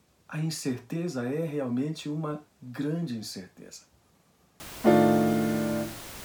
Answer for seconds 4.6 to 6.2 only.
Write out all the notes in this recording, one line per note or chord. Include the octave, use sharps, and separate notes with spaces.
A2 D#3 A3 D4 F4